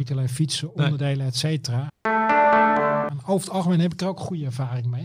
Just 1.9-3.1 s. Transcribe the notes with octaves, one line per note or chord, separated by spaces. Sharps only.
A3
D4
A3
D3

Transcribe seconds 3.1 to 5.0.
En over het algemeen heb ik er ook goede ervaring mee.